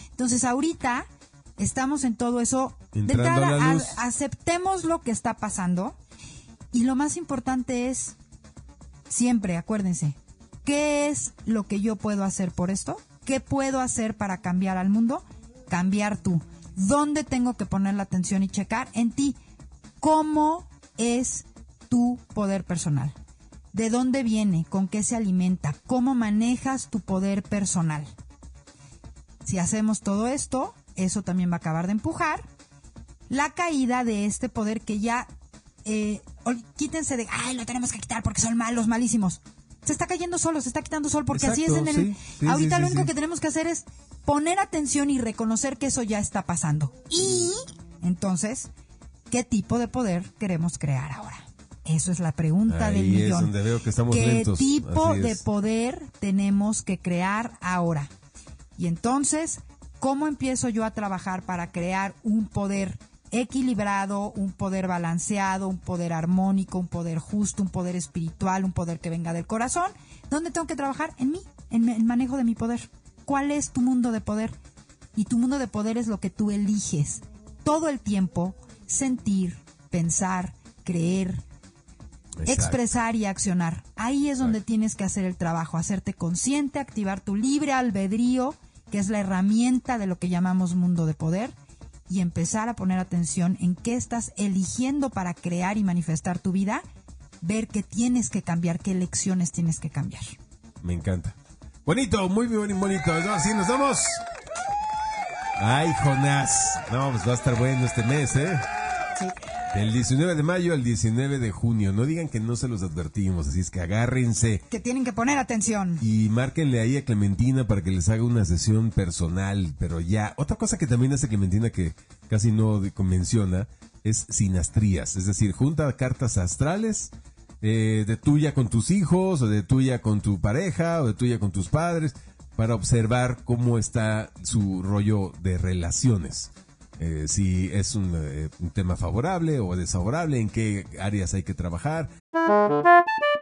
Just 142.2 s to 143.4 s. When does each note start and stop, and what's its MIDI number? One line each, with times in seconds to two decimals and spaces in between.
142.35 142.47 64
142.48 142.66 56
142.68 142.80 50
142.84 142.99 65
143.07 143.17 81
143.22 143.34 74